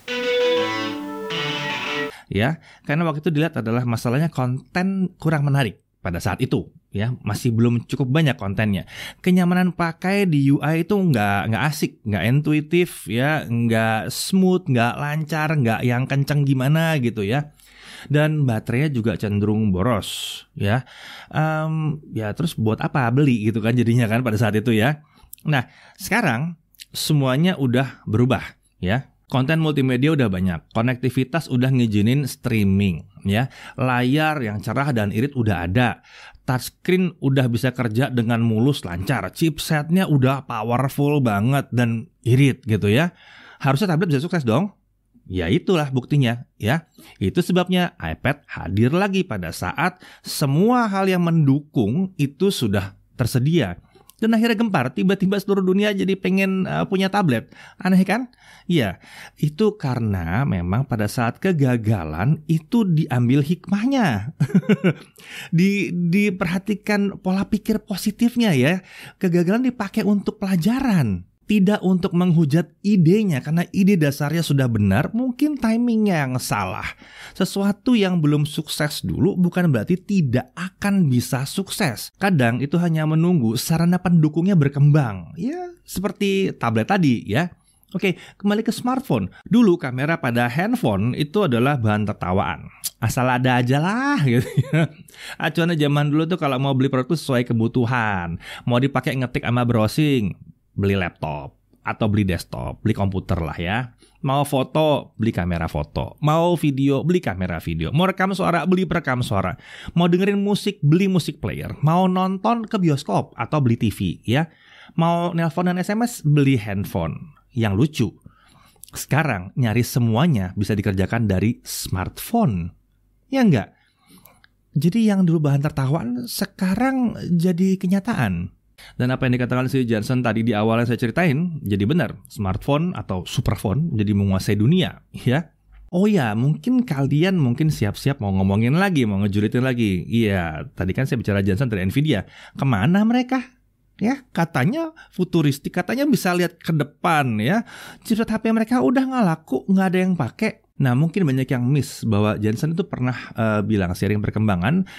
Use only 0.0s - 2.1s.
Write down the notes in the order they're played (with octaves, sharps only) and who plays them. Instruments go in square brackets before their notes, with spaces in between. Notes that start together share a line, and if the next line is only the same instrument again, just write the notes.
[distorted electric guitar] B3 [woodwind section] B4
[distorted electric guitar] B3 [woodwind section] B4
[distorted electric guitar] B3 [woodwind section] E4
[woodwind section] A2 [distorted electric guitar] A3
[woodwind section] D4
G3
A4
G3
[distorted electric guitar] E3
[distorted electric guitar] D3 [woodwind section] D4
[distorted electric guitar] E3
[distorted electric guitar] D3 [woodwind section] G3
[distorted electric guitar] B2 [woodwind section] G3
[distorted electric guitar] D3 [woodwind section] A4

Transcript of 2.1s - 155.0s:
ya, karena waktu itu dilihat adalah masalahnya konten kurang menarik pada saat itu ya. Masih belum cukup banyak kontennya. Kenyamanan pakai di UI itu nggak nggak asik nggak intuitif ya. Nggak smooth nggak lancar nggak yang kenceng gimana gitu ya dan baterainya juga cenderung boros ya. Um, ya terus buat apa? Beli gitu kan jadinya kan pada saat itu ya. Nah sekarang semuanya udah berubah ya. Konten multimedia udah banyak, konektivitas udah ngizinin streaming, ya, layar yang cerah dan irit udah ada, touchscreen udah bisa kerja dengan mulus lancar, chipsetnya udah powerful banget dan irit gitu ya. Harusnya tablet bisa sukses dong. Ya itulah buktinya ya. Itu sebabnya iPad hadir lagi pada saat semua hal yang mendukung itu sudah tersedia. Dan akhirnya gempar, tiba-tiba seluruh dunia jadi pengen uh, punya tablet. Aneh kan? Ya, itu karena memang pada saat kegagalan itu diambil hikmahnya. di diperhatikan pola pikir positifnya ya. Kegagalan dipakai untuk pelajaran tidak untuk menghujat idenya karena ide dasarnya sudah benar, mungkin timingnya yang salah. Sesuatu yang belum sukses dulu bukan berarti tidak akan bisa sukses. Kadang itu hanya menunggu sarana pendukungnya berkembang. Ya, seperti tablet tadi ya. Oke, kembali ke smartphone. Dulu kamera pada handphone itu adalah bahan tertawaan. Asal ada aja lah gitu ya. Acuannya zaman dulu tuh kalau mau beli produk sesuai kebutuhan. Mau dipakai ngetik sama browsing, beli laptop atau beli desktop, beli komputer lah ya. Mau foto, beli kamera foto. Mau video, beli kamera video. Mau rekam suara, beli perekam suara. Mau dengerin musik, beli musik player. Mau nonton ke bioskop atau beli TV ya. Mau nelpon dan SMS, beli handphone. Yang lucu, sekarang nyari semuanya bisa dikerjakan dari smartphone. Ya enggak? Jadi yang dulu bahan tertawaan sekarang jadi kenyataan. Dan apa yang dikatakan si Johnson tadi di awal yang saya ceritain, jadi benar. Smartphone atau superphone jadi menguasai dunia, ya. Oh ya, mungkin kalian mungkin siap-siap mau ngomongin lagi, mau ngejulitin lagi. Iya, tadi kan saya bicara Johnson dari Nvidia. Ke mana mereka? Ya, katanya futuristik, katanya bisa lihat ke depan ya. Chipset HP mereka udah nggak laku, nggak ada yang pakai. Nah, mungkin banyak yang miss bahwa Jensen itu pernah uh, bilang sering perkembangan